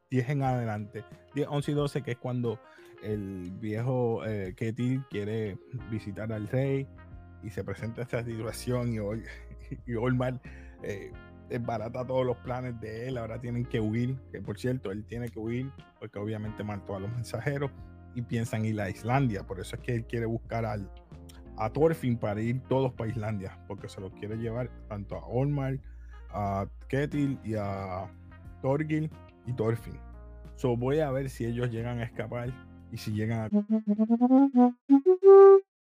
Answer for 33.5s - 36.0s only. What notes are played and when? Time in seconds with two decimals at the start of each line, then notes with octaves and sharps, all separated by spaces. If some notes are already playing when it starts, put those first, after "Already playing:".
33.52 G#3
33.69 A3
33.87 G#3
33.98 A3
34.09 A#3
34.20 B3
34.29 C4
34.38 C#4
34.54 B3
34.90 C#4
35.06 F#4
35.24 G4